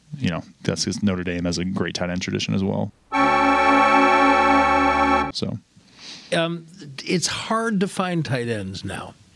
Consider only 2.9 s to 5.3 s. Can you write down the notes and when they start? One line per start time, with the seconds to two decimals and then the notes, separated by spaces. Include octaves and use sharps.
3.13 D2 C#4 G5 A5 C#6 E6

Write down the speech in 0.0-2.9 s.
you know that's because Notre Dame has a great tight end tradition as well.